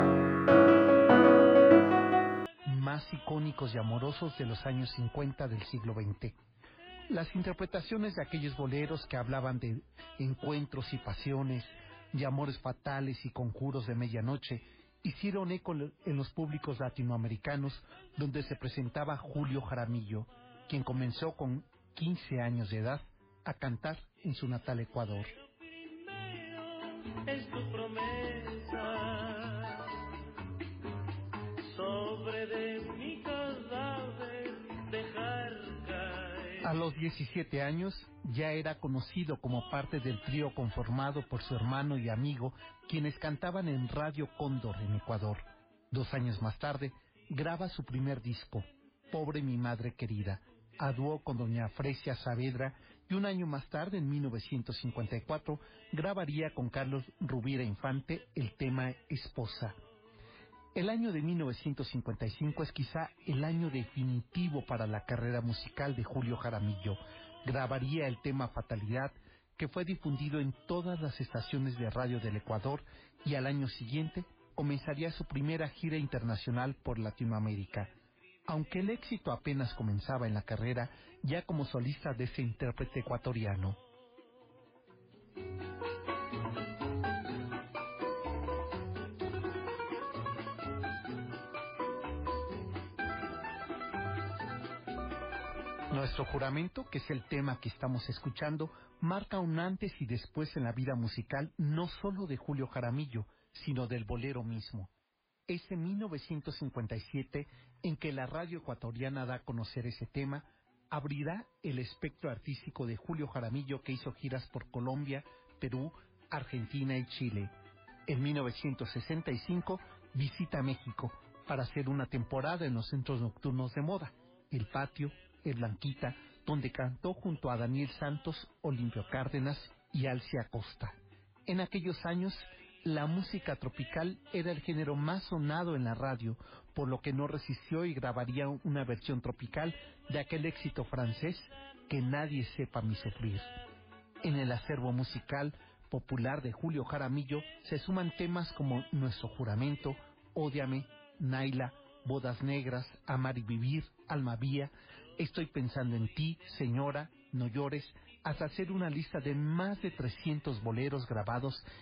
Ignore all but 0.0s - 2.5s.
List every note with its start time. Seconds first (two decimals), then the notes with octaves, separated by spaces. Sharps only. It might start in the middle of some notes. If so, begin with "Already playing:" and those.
Already playing: F#2 C#3 E3
0.48 G#2 E3 C#4
0.68 E4
0.88 C#4
1.09 G#2 E3 B3
1.24 C#4
1.39 C#4
1.55 C#4
1.71 G#2 E4
1.76 E3
1.91 F#4
2.12 F#4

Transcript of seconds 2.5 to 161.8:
más icónicos y amorosos de los años 50 del siglo XX. Las interpretaciones de aquellos boleros que hablaban de encuentros y pasiones, de amores fatales y conjuros de medianoche, hicieron eco en los públicos latinoamericanos donde se presentaba Julio Jaramillo, quien comenzó con 15 años de edad a cantar en su natal Ecuador. Los 17 años ya era conocido como parte del trío conformado por su hermano y amigo, quienes cantaban en Radio Cóndor en Ecuador. Dos años más tarde, graba su primer disco, Pobre mi madre querida, a con doña Fresia Saavedra y un año más tarde, en 1954, grabaría con Carlos Rubiera Infante el tema Esposa. El año de 1955 es quizá el año definitivo para la carrera musical de Julio Jaramillo. Grabaría el tema Fatalidad, que fue difundido en todas las estaciones de radio del Ecuador y al año siguiente comenzaría su primera gira internacional por Latinoamérica. Aunque el éxito apenas comenzaba en la carrera, ya como solista de ese intérprete ecuatoriano. Nuestro juramento, que es el tema que estamos escuchando, marca un antes y después en la vida musical no solo de Julio Jaramillo, sino del bolero mismo. Es en 1957 en que la radio ecuatoriana da a conocer ese tema, abrirá el espectro artístico de Julio Jaramillo que hizo giras por Colombia, Perú, Argentina y Chile. En 1965 visita México para hacer una temporada en los centros nocturnos de moda, El Patio, Blanquita, donde cantó junto a Daniel Santos, Olimpio Cárdenas y Alcia Costa. En aquellos años, la música tropical era el género más sonado en la radio, por lo que no resistió y grabaría una versión tropical de aquel éxito francés que nadie sepa mi sufrir. En el acervo musical popular de Julio Jaramillo se suman temas como Nuestro Juramento, Ódiame, Naila, Bodas Negras, Amar y Vivir, Alma Vía, Estoy pensando en ti, Señora, No llores, hasta hacer una lista de más de 300 boleros grabados